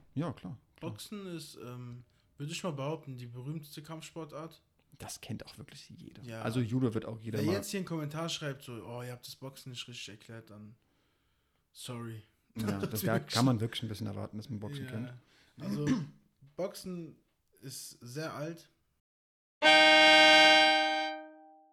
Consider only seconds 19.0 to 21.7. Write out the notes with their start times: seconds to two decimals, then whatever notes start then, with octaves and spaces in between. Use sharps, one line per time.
19.63 D#4 G5